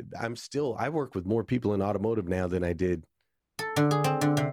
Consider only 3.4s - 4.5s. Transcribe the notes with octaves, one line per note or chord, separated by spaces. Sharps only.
A4
D3
G#4
C4
D3
C3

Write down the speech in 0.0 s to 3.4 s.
I'm still, I work with more people in automotive now than I did